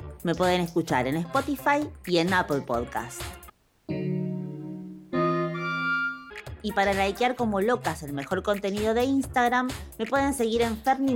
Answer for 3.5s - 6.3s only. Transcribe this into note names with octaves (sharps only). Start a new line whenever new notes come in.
D3 F#3 D#4
E3 C4 F4 D#5
D6 F6